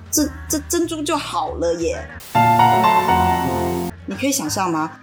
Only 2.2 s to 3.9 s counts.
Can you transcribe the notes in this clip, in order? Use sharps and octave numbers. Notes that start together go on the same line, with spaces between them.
A#2 F5 A5
F#5 A#5
F#3 A3
A5 C6
A5
F2 F#5 A#5
C3 F3 A3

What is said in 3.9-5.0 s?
你可以想象吗？